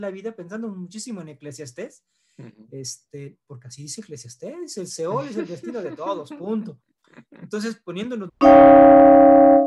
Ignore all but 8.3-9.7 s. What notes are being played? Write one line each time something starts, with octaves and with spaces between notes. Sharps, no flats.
C#4 D#4 C#5 E5 F5 G5